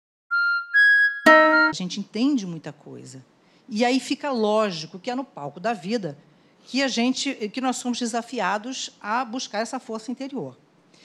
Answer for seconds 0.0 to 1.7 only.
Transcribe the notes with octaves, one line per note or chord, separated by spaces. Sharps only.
F6
G#6
D#4 E6
F6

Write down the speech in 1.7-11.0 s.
gente entende muita coisa. E aí fica lógico que é no palco da vida que a gente, que nós somos desafiados a buscar essa força interior.